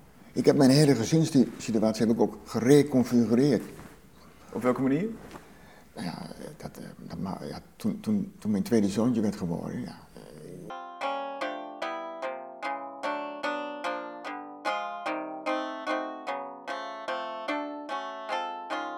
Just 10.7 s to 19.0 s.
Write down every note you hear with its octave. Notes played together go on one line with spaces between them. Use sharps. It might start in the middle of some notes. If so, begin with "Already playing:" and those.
Already playing: G3 C4 F4
G3 A#3 C#4
F3 A3 D4 G4
G3 B3 E4
C3 F3 A#3
C#3 E3 G#3
F#3 A3 D4
F#3 B3 D4
F3 A#3 D4
D3 G3 B3
F3 G#3 C#4 F4
C3 D#3 G3
A3 C4 D#4
A3 C4 D#4 F#4
C#3 F#3 B3
C#3 F3 A3
F3 A3 C4
A3 D4 F#4 A4
A3 C#4 F#4
G#3 C4 F4 A4
D#3 G#3 C#4 F4